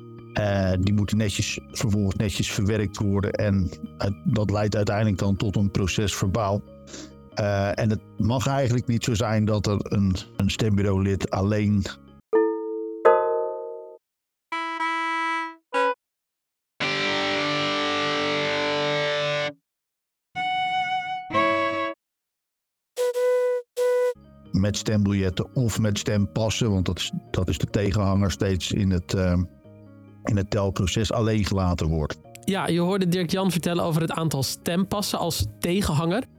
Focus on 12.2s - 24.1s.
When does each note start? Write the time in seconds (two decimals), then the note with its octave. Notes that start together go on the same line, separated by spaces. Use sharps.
12.33 E4 A4
13.05 F#4 A#4 C5 D#5 A5 D#6
14.52 E4
14.80 E4
15.74 C#4 B4
16.82 D3 G4
20.36 F#5
21.31 E4 C#5
22.98 B4
23.14 B4
23.77 B4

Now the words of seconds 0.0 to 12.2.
Uh, die moeten netjes, vervolgens netjes verwerkt worden. En dat leidt uiteindelijk dan tot een proces verbaal. Uh, en het mag eigenlijk niet zo zijn dat er een, een stembureaulid alleen